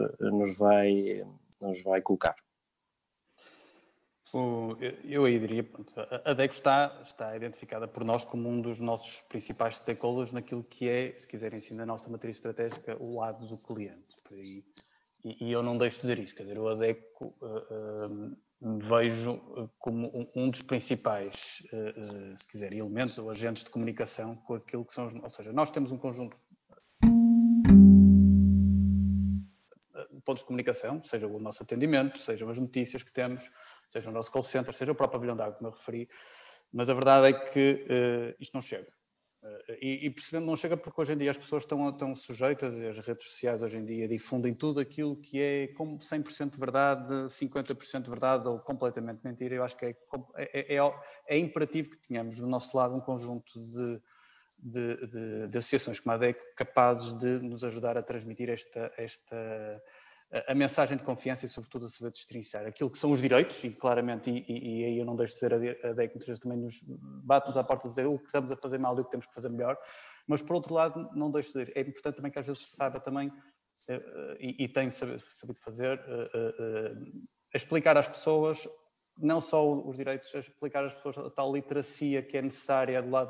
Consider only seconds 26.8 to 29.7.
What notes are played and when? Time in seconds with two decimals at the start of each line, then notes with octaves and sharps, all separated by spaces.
27.03 A#3 B3
27.65 F2 G3